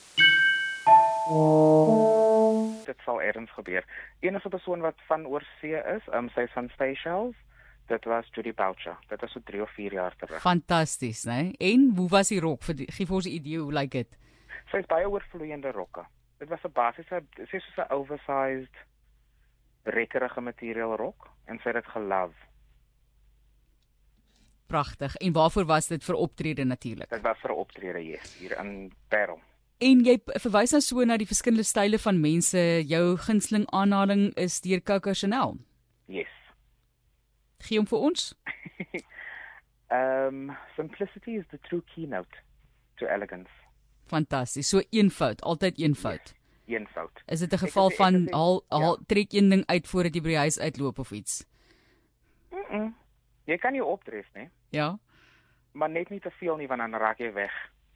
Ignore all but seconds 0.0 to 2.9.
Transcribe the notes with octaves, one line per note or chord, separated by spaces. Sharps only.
G6 C#7 F#7
E5 A5
D#3
A3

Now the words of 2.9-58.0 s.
Dit sal erns gebeur. Enige persoon wat van oor see is, um, sy van Seychelles Dit was Judy Boucher. Dit was so 3 of 4 jaar terug. Fantasties, né? Nee? En hoe was die rok vir gee vir ons 'n idee hoe lyk like dit? Sy het baie oorvloeiende rokke. Dit was 'n basiese sy is so 'n oversized rekkerige materiaal rok en sy het dit gelove. Pragtig. En waarvoor was dit vir optrede natuurlik? Dit was vir 'n optrede yes, hier in Parel. En jy verwys nou so na die verskillende style van mense. Jou gunsteling aanhaling is deur Coco Chanel. Yes gee hom vir ons? um simplicity is the true keynote to elegance. Fantasties. So eenvoud, altyd eenvoud. Yes, eenvoud. Is dit 'n geval ek van haal haal ja. trek een ding uit voordat jy by die huis uitloop of iets? Mm. -mm. Jy kan jou opdref, né? Ja. Maar net nie te veel nie want dan raak jy weg.